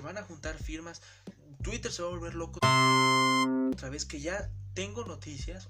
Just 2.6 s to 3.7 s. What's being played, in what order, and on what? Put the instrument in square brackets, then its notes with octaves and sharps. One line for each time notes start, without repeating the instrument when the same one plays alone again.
[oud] C3 [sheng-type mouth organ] C6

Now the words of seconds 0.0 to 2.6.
van a juntar firmas, Twitter se va a volver loco